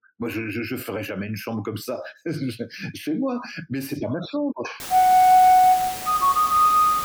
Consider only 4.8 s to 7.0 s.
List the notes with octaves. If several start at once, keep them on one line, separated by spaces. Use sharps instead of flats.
F#5
D#6
C#6
D#6
D#6